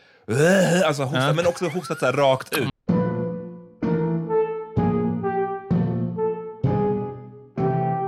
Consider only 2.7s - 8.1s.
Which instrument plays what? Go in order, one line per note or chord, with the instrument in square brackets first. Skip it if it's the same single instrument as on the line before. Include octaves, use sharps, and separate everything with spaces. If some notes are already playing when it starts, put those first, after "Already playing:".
[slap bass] A#2 F3 A3 D4 [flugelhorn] B4
[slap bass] E3 A3 D4 [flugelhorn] A#4
[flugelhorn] A4
[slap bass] A2 F3 A#3 D4 [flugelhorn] G#4
[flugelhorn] G4
[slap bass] A#2 F3 A3
[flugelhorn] A4
[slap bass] B2 G3 B3 D4 [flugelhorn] G#4
[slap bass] C3 E3 A3 [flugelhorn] G4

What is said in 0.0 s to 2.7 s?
"Åh", alltså hostat, men också hostat så här rakt ut.